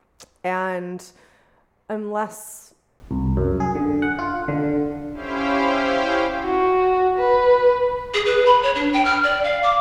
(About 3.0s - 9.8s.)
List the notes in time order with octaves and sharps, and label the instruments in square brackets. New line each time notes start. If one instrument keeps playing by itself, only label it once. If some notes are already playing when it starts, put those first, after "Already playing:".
[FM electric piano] C2
F#2
G#4
D3
F#5
F4
D3
[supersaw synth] C#4 E4 G4 C5 F5 G5
[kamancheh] F#4
B4
[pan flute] G#4
B4
B5
C#5
D4
G5
F6
D5
F5
D6